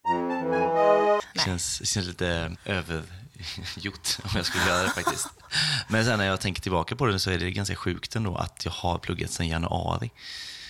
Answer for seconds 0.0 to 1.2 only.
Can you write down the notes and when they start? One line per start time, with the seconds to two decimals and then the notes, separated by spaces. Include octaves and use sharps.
0.06 F2 A#5
0.29 A5
0.40 E3
0.52 G#5
0.75 G#3 D#5